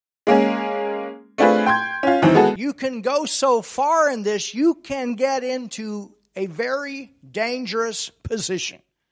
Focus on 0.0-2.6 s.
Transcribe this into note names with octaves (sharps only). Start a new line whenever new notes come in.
G#3 A#3 C#4 G#4
A3 C4 D4 F4 G#4 B4
G5 C6 G6 G#6
C#4 F4
F#2 D#3 E3 C4 D#4
G#3 B3 F#4 G#4 A4